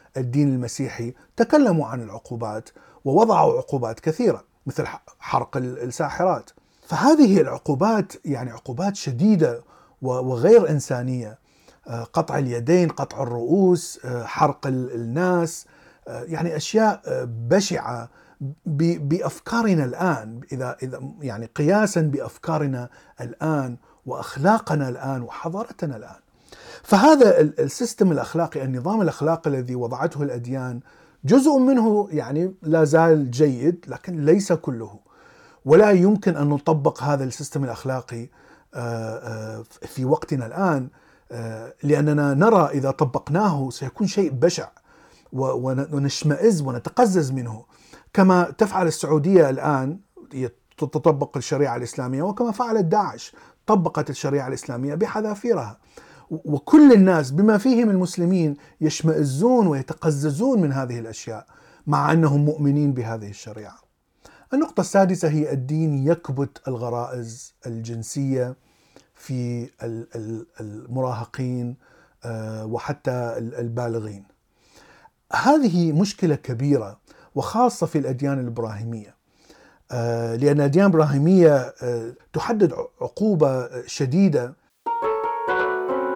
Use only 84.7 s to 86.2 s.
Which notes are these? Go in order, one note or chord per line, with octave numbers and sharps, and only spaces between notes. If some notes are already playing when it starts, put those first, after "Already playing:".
A#4 A#5
A4 C#5
A#4
F#4 B4 C#5
A3 B4 D5
C4 C#4 B5